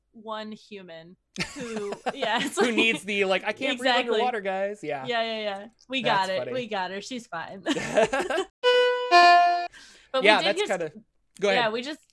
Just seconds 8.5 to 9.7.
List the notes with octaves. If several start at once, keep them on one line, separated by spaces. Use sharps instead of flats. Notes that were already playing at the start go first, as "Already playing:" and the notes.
B4
F4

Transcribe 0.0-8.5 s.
one human who, yeah, it's who needs the like? I can't breathe Exactly. underwater, guys. Yeah, Yeah, yeah, yeah. We That's got it. funny. We got her. She's fine. yeah,